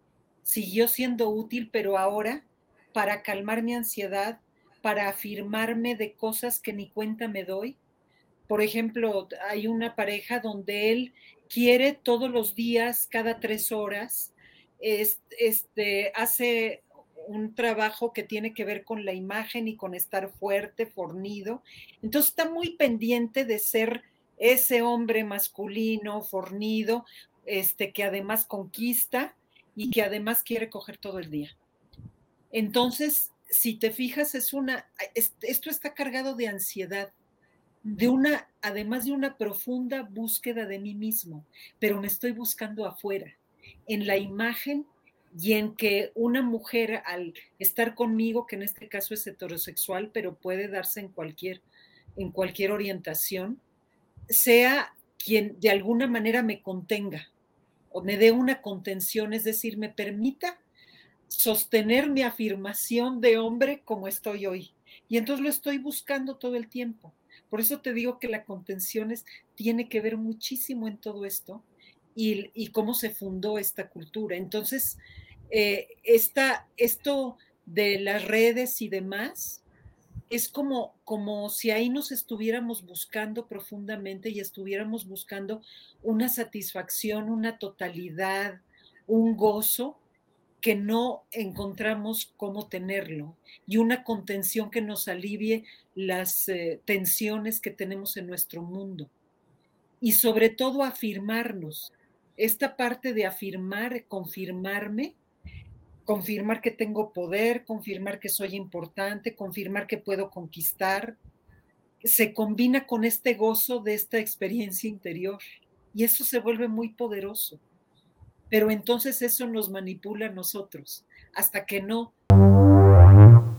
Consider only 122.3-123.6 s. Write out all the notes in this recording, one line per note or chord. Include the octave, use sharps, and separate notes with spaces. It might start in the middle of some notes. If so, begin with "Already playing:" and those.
Already playing: G2
F2
G2
G#2
A#2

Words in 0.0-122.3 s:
siguió siendo útil, pero ahora para calmar mi ansiedad, para afirmarme de cosas que ni cuenta me doy. Por ejemplo, hay una pareja donde él quiere todos los días, cada tres horas, este, hace un trabajo que tiene que ver con la imagen y con estar fuerte, fornido. Entonces está muy pendiente de ser ese hombre masculino, fornido, este, que además conquista y que además quiere coger todo el día. Entonces, si te fijas, es una, esto está cargado de ansiedad, de una, además de una profunda búsqueda de mí mismo, pero me estoy buscando afuera, en la imagen y en que una mujer al estar conmigo, que en este caso es heterosexual, pero puede darse en cualquier, en cualquier orientación, sea quien de alguna manera me contenga, o me dé una contención, es decir, me permita sostener mi afirmación de hombre como estoy hoy. Y entonces lo estoy buscando todo el tiempo. Por eso te digo que la contención es, tiene que ver muchísimo en todo esto y, cómo se fundó esta cultura. Entonces, eh, esto de las redes y demás es como, como si ahí nos estuviéramos buscando profundamente y estuviéramos buscando una satisfacción, una totalidad, un gozo que no encontramos cómo tenerlo y una contención que nos alivie las eh, tensiones que tenemos en nuestro mundo. Y sobre todo afirmarnos, esta parte de afirmar, confirmarme, confirmar que tengo poder, confirmar que soy importante, confirmar que puedo conquistar, se combina con este gozo de esta experiencia interior y eso se vuelve muy poderoso. Pero entonces eso nos manipula a nosotros, hasta que no